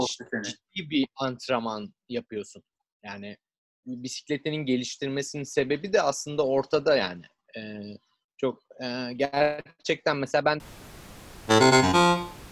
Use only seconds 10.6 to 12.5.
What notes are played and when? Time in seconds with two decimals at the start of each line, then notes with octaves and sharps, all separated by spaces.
11.49 A2
11.60 C3
11.71 C3
11.82 F#2
11.93 F3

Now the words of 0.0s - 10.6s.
seni. ciddi bir antrenman yapıyorsun. Yani bisikletinin geliştirmesinin sebebi de aslında ortada yani. Ee, çok e, gerçekten mesela ben